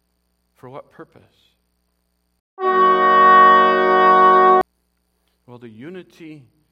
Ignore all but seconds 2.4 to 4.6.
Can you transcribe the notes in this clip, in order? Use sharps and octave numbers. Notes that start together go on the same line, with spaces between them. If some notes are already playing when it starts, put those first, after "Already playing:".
F#3 A#3 D#4 F#4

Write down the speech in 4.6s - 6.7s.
Well, the unity